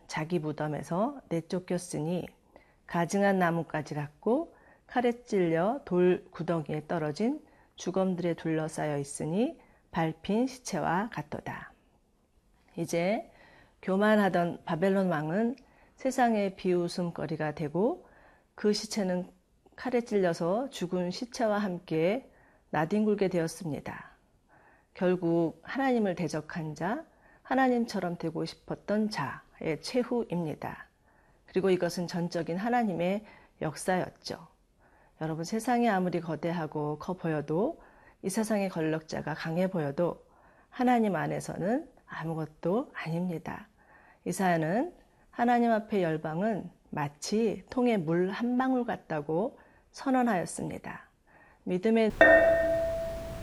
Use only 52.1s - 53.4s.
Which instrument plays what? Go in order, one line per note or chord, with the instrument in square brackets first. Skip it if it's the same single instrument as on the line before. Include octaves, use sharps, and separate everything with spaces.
[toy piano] E5